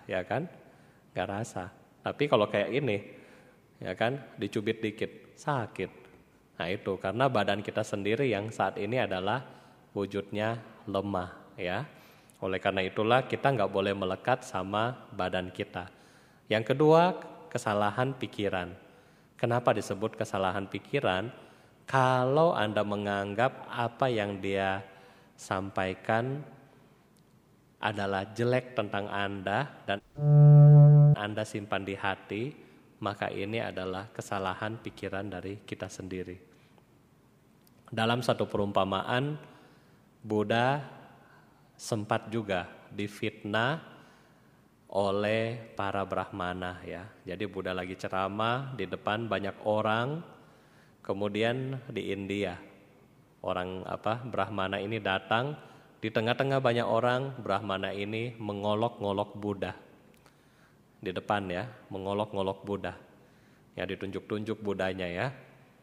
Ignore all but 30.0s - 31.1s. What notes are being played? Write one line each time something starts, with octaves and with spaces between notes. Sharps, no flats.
D3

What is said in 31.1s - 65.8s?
Anda simpan di hati, maka ini adalah kesalahan pikiran dari kita sendiri. Dalam satu perumpamaan, Buddha sempat juga difitnah oleh para brahmana ya. Jadi Buddha lagi ceramah di depan banyak orang. Kemudian di India orang apa brahmana ini datang di tengah-tengah banyak orang, Brahmana ini mengolok-ngolok Buddha. Di depan ya, mengolok-ngolok Buddha. Ya ditunjuk-tunjuk Budanya ya.